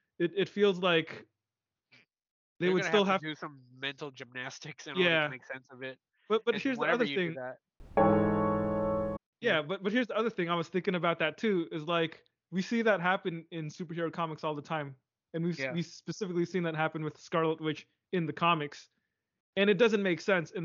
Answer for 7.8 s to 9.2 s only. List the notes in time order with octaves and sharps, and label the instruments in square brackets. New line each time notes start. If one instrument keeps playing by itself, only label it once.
[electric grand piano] G#2 E3 G#3 [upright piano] A4 C#5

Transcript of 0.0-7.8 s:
it, it feels like they They're would still have, have. to do some mental gymnastics order Yeah. to make sense of it. but but And here's the other thing. that-